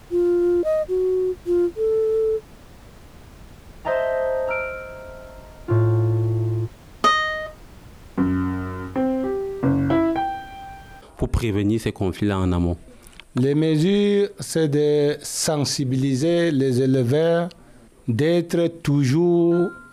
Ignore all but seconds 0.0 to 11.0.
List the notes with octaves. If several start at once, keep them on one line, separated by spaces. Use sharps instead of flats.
F4
D#5
F#4
F4
A4
C5 D#5 E5 A5 A#5
A#5 E6 F6 D7
A2 F4
D#5
F#2
C4
G4
F#1
E4
G5